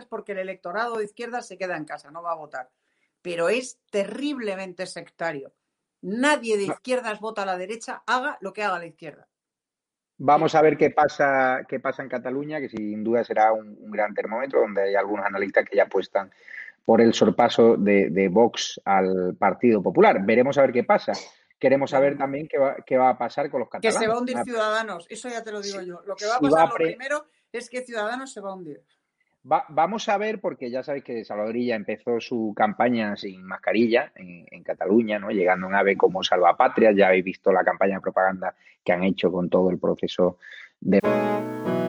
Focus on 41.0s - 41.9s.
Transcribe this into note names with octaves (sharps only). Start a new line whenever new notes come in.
B2 G#3 A3 D#4 A4 C#5
B2 E3 F#3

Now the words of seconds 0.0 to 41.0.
es porque el electorado de izquierda se queda en casa, no va a votar. Pero es terriblemente sectario. Nadie de izquierdas vota a la derecha, haga lo que haga la izquierda. Vamos a ver qué pasa, qué pasa en Cataluña, que sin duda será un, gran termómetro, donde hay algunos analistas que ya apuestan por el sorpaso de, de Vox al Partido Popular. Veremos a ver qué pasa queremos saber también qué va, qué va a pasar con los catalanes. Que se va a hundir ah, Ciudadanos, eso ya te lo digo yo. Lo que va a pasar lo primero es que Ciudadanos se va a hundir. vamos a ver, porque ya sabéis que Salvadorilla empezó su campaña sin mascarilla en, Cataluña, ¿no? llegando un ave como Salvapatria. Ya habéis visto la campaña de propaganda que han hecho con todo el proceso de